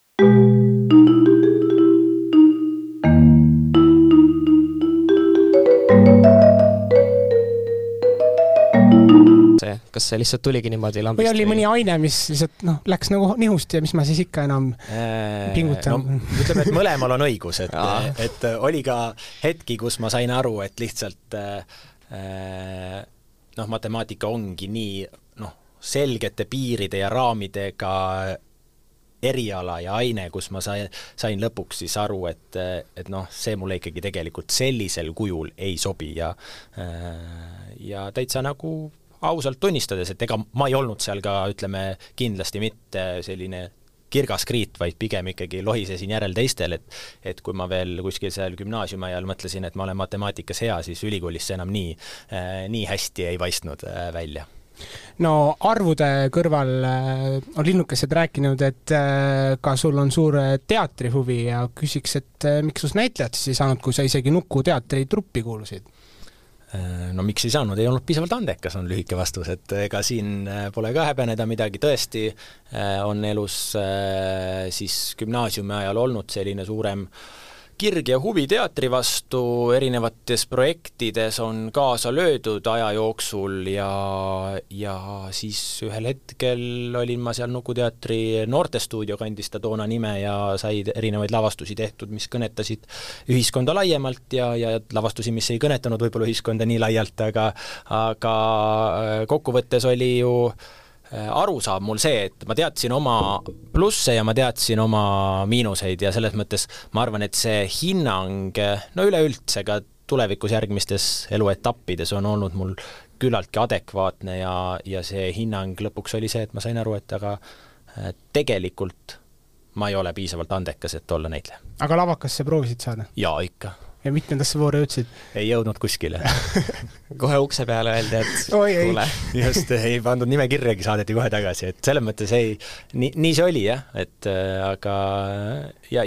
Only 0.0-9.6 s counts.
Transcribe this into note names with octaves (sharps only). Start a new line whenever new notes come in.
B2 G#3 G4
D#4
E4
G4
G#4
E4
G4
E4
D#4
E2 D#3 A#3
E4
D#4
D#4
E4
G4
E4
G4
C#5
B4
C#5
G#2 G3 A#3 B4
C#5
E5
D#5
D#5
B4
C#5
A#4
A#4
B4
D#5
E5
D#5
A#2 G3 A#3 C#5
E4
D#4
E4